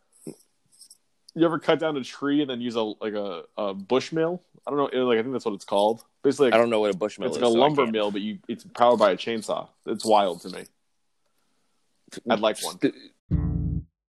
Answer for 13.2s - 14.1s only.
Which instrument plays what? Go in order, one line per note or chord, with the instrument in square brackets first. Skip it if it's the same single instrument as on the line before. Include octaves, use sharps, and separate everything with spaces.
[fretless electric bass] A#1 E2 D3 F3